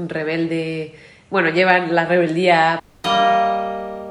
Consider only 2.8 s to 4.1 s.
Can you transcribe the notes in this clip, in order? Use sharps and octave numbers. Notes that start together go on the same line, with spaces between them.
G3 A#3 D#5